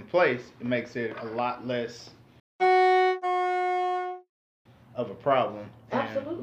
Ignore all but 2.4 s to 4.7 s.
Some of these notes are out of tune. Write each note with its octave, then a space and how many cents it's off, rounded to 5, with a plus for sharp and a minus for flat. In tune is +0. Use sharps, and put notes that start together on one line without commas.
F#4 +0
F#4 -35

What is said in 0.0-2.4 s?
place, it makes it a lot less